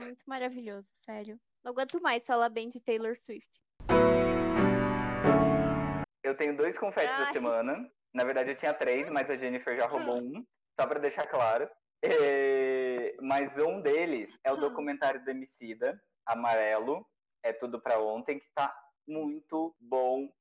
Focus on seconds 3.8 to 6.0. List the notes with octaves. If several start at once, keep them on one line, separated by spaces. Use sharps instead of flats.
A2 F#3 B3 E4 B4
B2 G3 D4
F#2 D3 A3 C#4 E4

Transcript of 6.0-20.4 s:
Eu tenho dois confetes ai. da semana. Na verdade, eu tinha três, mas a Jennifer já roubou um. Só pra deixar claro. É... Mas um deles é o hum. documentário do Emicida, Amarelo. É tudo pra ontem, que tá muito bom.